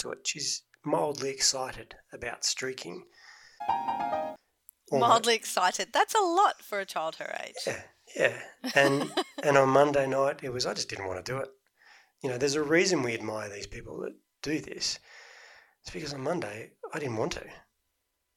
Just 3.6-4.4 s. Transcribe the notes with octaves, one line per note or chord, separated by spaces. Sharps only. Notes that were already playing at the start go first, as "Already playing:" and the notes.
Already playing: F5 G#5
G5 A#5
G5 A#5
F5 G#5
D#5 G5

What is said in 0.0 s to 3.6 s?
to it. She's mildly excited about streaking.